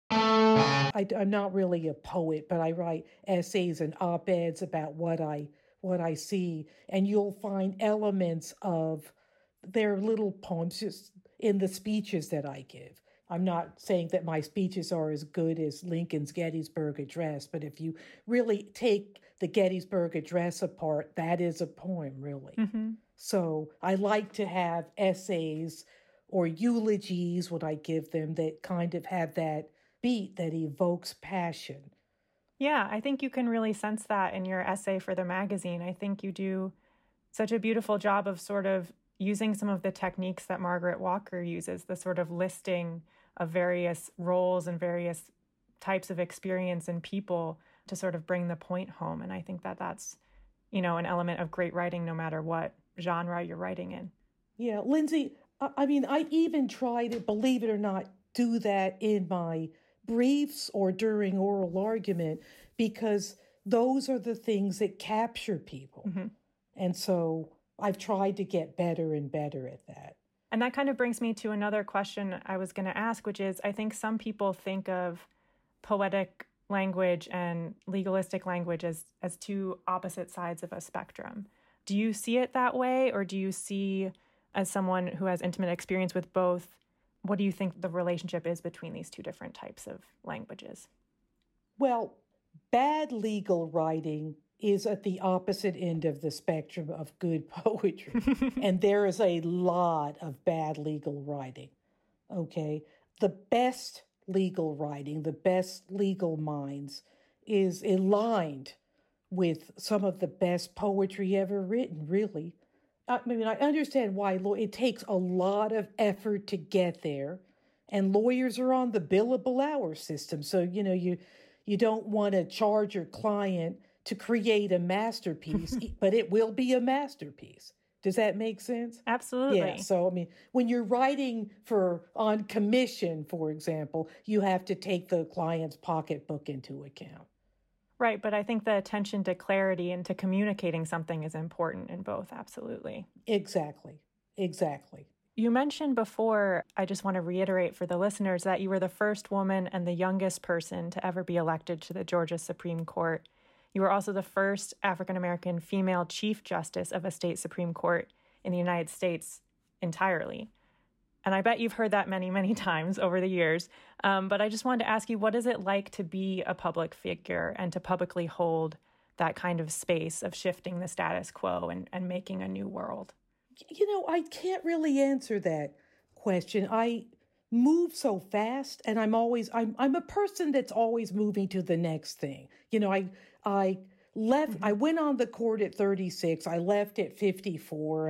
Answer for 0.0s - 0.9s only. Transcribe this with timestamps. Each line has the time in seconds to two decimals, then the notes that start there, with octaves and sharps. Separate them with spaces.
0.12 A3
0.56 C#3 G#5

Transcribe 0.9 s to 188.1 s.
I, I'm not really a poet, but I write essays and op eds about what I what I see, and you'll find elements of their little poems just in the speeches that I give. I'm not saying that my speeches are as good as Lincoln's Gettysburg Address, but if you really take the Gettysburg Address apart, that is a poem, really. Mm-hmm. So I like to have essays or eulogies would I give them that kind of have that beat that evokes passion. Yeah, I think you can really sense that in your essay for the magazine. I think you do such a beautiful job of sort of using some of the techniques that Margaret Walker uses, the sort of listing of various roles and various types of experience and people to sort of bring the point home. And I think that that's, you know, an element of great writing no matter what genre you're writing in. Yeah, Lindsay, I mean, I even try to, believe it or not, do that in my briefs or during oral argument because those are the things that capture people. Mm-hmm. And so I've tried to get better and better at that. And that kind of brings me to another question I was going to ask, which is I think some people think of poetic language and legalistic language as, as two opposite sides of a spectrum. Do you see it that way, or do you see as someone who has intimate experience with both, what do you think the relationship is between these two different types of languages? Well, bad legal writing is at the opposite end of the spectrum of good poetry. and there is a lot of bad legal writing. Okay. The best legal writing, the best legal minds is aligned with some of the best poetry ever written, really. I mean, I understand why it takes a lot of effort to get there, and lawyers are on the billable hour system. So, you know, you you don't want to charge your client to create a masterpiece, but it will be a masterpiece. Does that make sense? Absolutely. Yeah. So, I mean, when you're writing for on commission, for example, you have to take the client's pocketbook into account. Right. But I think the attention to clarity and to communicating something is important in both. Absolutely. Exactly. Exactly. You mentioned before, I just want to reiterate for the listeners that you were the first woman and the youngest person to ever be elected to the Georgia Supreme Court. You were also the first African American female Chief Justice of a state Supreme Court in the United States entirely. And I bet you've heard that many, many times over the years. Um, but I just wanted to ask you what is it like to be a public figure and to publicly hold that kind of space of shifting the status quo and, and making a new world? You know, I can't really answer that question. I move so fast and I'm always I'm I'm a person that's always moving to the next thing. You know, I I left mm-hmm. I went on the court at 36. I left at 54.